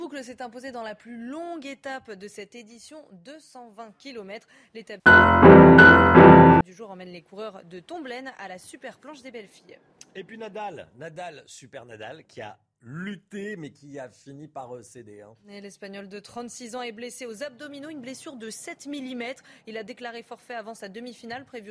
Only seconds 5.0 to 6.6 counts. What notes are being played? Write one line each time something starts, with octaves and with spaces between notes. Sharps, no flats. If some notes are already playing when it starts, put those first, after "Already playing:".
F1 F#6
F2 C3 E3 G3
F1 F#6
F2 C3 E3 G3